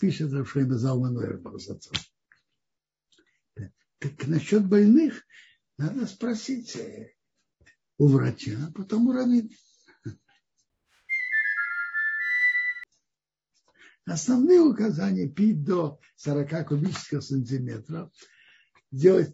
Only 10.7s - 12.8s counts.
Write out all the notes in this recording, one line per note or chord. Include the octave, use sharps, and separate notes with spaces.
C7
B6
A6
G#6
F6
F6
A6
B6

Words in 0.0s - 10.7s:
пишет Рафшейма Залман Так насчет больных надо спросить э, у врача, а потом у раввина.